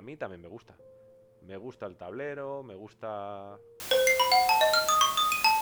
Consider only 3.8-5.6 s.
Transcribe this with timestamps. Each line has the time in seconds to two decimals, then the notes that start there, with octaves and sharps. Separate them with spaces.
3.91 C5
4.07 C7
4.20 B5
4.32 F#5
4.49 A5
4.61 D#5
4.74 F6
4.89 D#6
5.01 C#6
5.17 D#6
5.32 D#7
5.44 A5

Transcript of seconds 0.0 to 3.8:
mí también me gusta. Me gusta el tablero, me gusta...